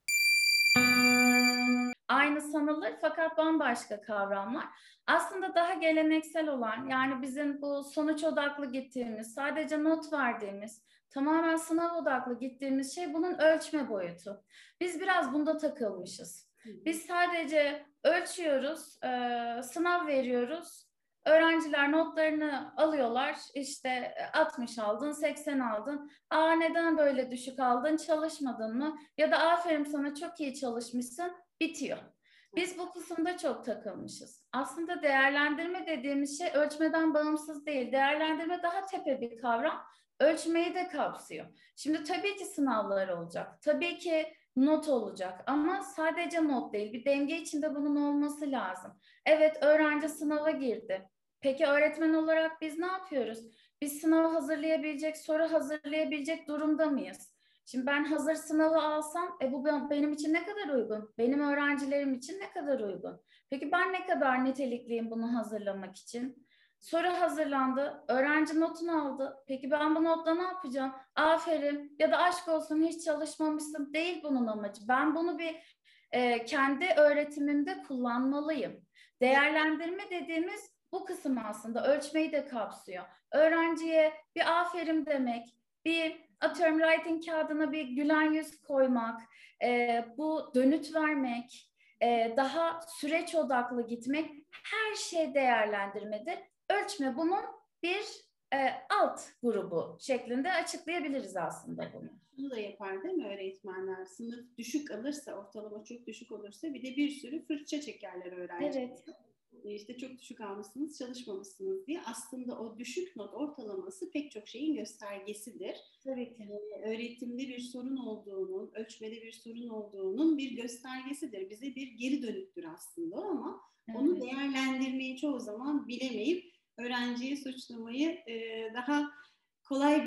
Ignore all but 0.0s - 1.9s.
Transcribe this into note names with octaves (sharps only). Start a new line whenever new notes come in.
D7
B3